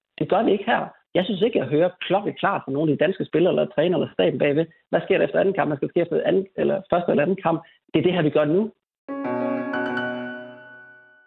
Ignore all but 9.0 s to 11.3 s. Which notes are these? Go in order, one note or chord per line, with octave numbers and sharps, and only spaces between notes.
C#4
B2
C#4
C#4
B2 F#6
F#6
B2
F#6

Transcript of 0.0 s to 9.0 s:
Det gør vi ikke her. Jeg synes ikke, at jeg hører klokke klart fra nogle af de danske spillere, eller træner, eller staten bagved. Hvad sker der efter anden kamp? Hvad skal ske efter anden, eller første eller anden kamp? Det er det her, vi gør nu.